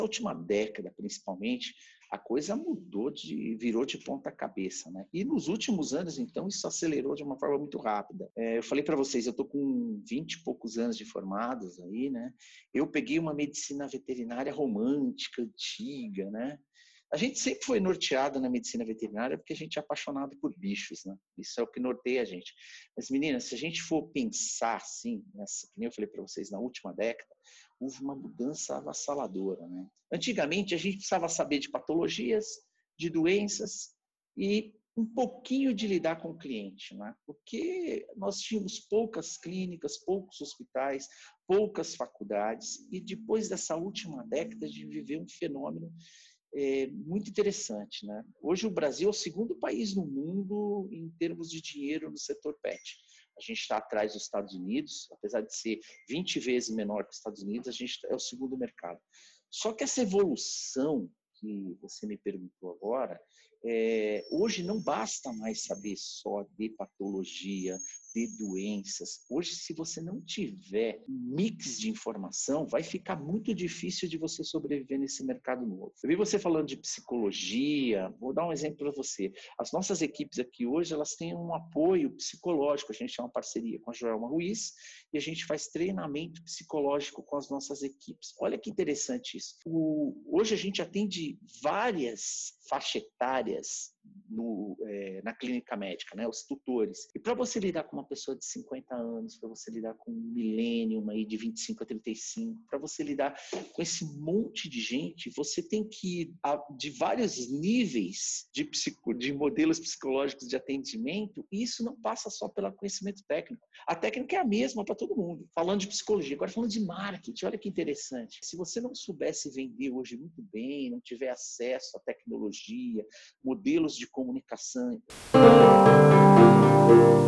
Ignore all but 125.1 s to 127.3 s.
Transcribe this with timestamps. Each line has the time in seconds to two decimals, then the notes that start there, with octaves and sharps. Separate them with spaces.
125.34 D3 C4
125.43 A#3
125.51 C4
125.60 G3
125.86 D3
126.11 G3
126.36 A#2 A#3
126.62 G3
126.89 A#2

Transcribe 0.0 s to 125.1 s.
última década, principalmente, a coisa mudou de virou de ponta cabeça, né? E nos últimos anos, então, isso acelerou de uma forma muito rápida. É, eu falei para vocês, eu tô com 20 e poucos anos de formados aí, né? Eu peguei uma medicina veterinária romântica, antiga, né? A gente sempre foi norteado na medicina veterinária porque a gente é apaixonado por bichos, né? Isso é o que norteia a gente. Mas, meninas, se a gente for pensar assim, nessa, que nem eu falei para vocês, na última década, houve uma mudança avassaladora, né? Antigamente, a gente precisava saber de patologias, de doenças e um pouquinho de lidar com o cliente, né? porque nós tínhamos poucas clínicas, poucos hospitais, poucas faculdades, e depois dessa última década de viver um fenômeno é, muito interessante. Né? Hoje o Brasil é o segundo país no mundo em termos de dinheiro no setor pet. A gente está atrás dos Estados Unidos, apesar de ser 20 vezes menor que os Estados Unidos, a gente é o segundo mercado. Só que essa evolução que você me perguntou agora, é, hoje não basta mais saber só de patologia, de doenças. Hoje, se você não tiver mix de informação, vai ficar muito difícil de você sobreviver nesse mercado novo. Eu vi você falando de psicologia, vou dar um exemplo para você. As nossas equipes aqui hoje, elas têm um apoio psicológico, a gente tem uma parceria com a Joelma Ruiz e a gente faz treinamento psicológico com as nossas equipes. Olha que interessante isso. O, hoje a gente atende várias faixas etárias no, é, na clínica médica, né, os tutores. E para você lidar com uma pessoa de 50 anos, para você lidar com um milênio aí de 25 a 35, para você lidar com esse monte de gente, você tem que ir a, de vários níveis de, psico, de modelos psicológicos de atendimento, e isso não passa só pelo conhecimento técnico. A técnica é a mesma para todo mundo. Falando de psicologia, agora falando de marketing, olha que interessante. Se você não soubesse vender hoje muito bem, não tiver acesso à tecnologia, modelos de comunicação,